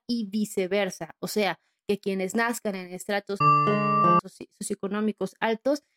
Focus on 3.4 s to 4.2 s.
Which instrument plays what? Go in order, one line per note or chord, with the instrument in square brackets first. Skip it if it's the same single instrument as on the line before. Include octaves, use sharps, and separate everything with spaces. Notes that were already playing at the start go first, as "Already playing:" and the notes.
Already playing: [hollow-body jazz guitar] D3 [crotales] D6
[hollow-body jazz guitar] G#3
F3